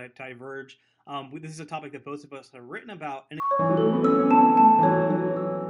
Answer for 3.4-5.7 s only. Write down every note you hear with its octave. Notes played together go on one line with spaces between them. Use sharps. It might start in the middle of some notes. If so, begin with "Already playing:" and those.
Already playing: C#6
C#5
E3
F#3
A3 A4
B3
C#4 E6
C#4
B3 A5
A3 A5
E3
F#3 C#5
F#3 C#5
E6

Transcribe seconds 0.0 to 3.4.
to diverge." Um, this is a topic that both of us have written about, and